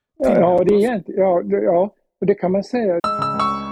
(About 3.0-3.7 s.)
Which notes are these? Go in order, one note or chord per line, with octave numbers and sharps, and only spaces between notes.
G#3 E6
C#3 E6
C#2
C#6 E6